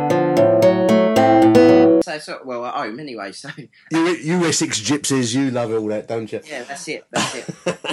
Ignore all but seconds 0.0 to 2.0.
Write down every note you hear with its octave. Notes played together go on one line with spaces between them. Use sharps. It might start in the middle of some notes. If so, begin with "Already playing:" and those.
Already playing: D3 B3
F3
A2
F#3
A3
A2 C4
A2
B3
F#3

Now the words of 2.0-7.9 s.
So, so well, at home anyway. So You, you Essex gypsies, you love all that, don't you? yeah, that's it. That's it.